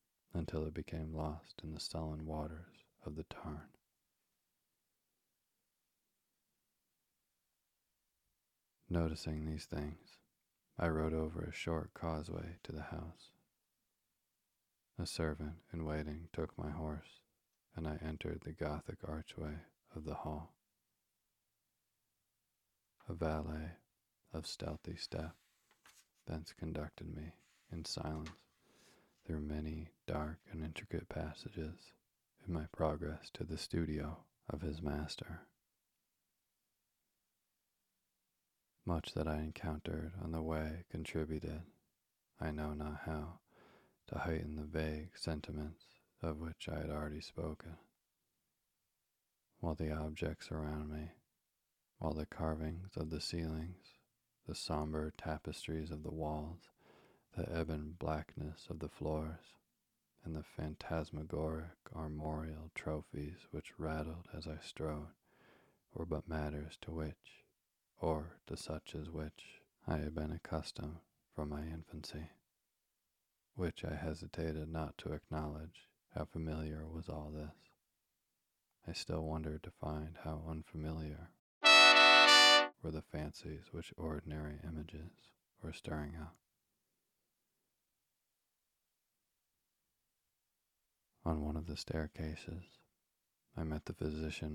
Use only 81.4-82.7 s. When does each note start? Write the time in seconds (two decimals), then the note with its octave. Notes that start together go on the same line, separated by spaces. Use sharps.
81.64 B3 D4 F#4 E5
81.95 E5
82.26 D5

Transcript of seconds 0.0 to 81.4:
until it became lost in the sullen waters of the tarn. Noticing these things, I rode over a short causeway to the house. A servant in waiting took my horse, and I entered the Gothic archway of the hall a valet of stealthy step, thence conducted me in silence through many dark and intricate passages in my progress to the studio of his master. Much that I encountered on the way contributed, I know not how, to heighten the vague sentiments of which I had already spoken, while the objects around me while the carvings of the ceilings, the somber tapestries of the walls, the ebon blackness of the floors, and the phantasmagoric armorial trophies which rattled as I strode, were but matters to which, or to such as which, I had been accustomed from my infancy, which I hesitated not to acknowledge how familiar was all this. I still wondered to find how unfamiliar